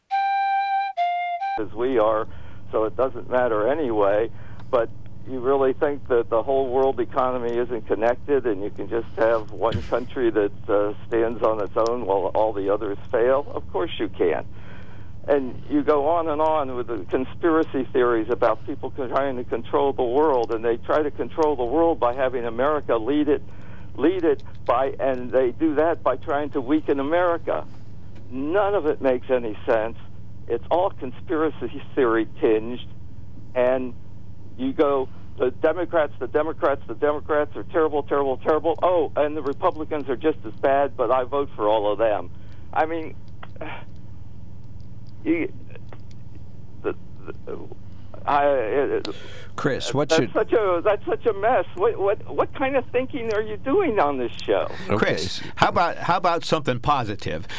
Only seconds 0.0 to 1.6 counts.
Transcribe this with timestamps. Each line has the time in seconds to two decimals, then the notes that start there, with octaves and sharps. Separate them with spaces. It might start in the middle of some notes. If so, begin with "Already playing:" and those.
0.11 G5
0.97 F5
1.40 G5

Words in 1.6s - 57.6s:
as we are so it doesn't matter anyway. But you really think that the whole world economy isn't connected and you can just have one country that uh, stands on its own while all the others fail? Of course you can. And you go on and on with the conspiracy theories about people trying to control the world and they try to control the world by having America lead it lead it by, and they do that by trying to weaken America. None of it makes any sense. It's all conspiracy theory tinged, and you go, the Democrats, the Democrats, the Democrats are terrible, terrible, terrible. Oh, and the Republicans are just as bad, but I vote for all of them. I mean, you, the, the I, Chris, what's that's should such a that's such a mess. What what what kind of thinking are you doing on this show, okay. Chris? How about how about something positive